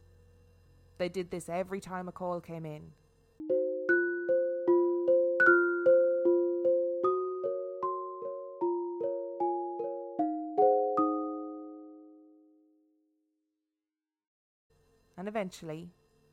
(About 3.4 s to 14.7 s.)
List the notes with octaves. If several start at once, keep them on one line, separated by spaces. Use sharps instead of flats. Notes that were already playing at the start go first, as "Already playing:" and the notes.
Already playing: D#4
F#4 C5
F4 F#6
C5
F4
C5
F#6
F4 F6
C5
F4
C5
F#4 D#6
A#4 C#5
F#4 C6
A#4 C#5
F4 A#5
A#4 C#5
F4 G#5
A#4 C#5
D#4 F5
G#4 C5 F#5
D#4 D#6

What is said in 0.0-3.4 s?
They did this every time a call came in,